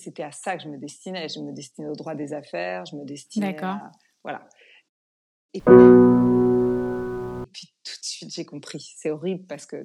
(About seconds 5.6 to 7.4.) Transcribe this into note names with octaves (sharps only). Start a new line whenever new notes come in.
B2 F#3 B3